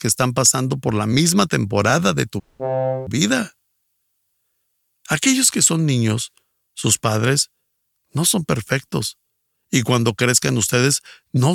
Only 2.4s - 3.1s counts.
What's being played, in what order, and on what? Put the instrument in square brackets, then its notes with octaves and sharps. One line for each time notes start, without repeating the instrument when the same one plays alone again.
[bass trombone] C3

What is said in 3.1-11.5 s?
vida. Aquellos que son niños, sus padres, no son perfectos, y cuando crezcan ustedes no